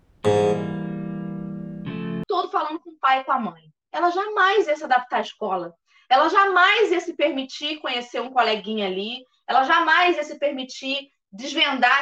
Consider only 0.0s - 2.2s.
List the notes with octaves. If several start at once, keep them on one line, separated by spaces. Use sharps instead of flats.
G#2 E3 G3 A#3
C#3 F3 A3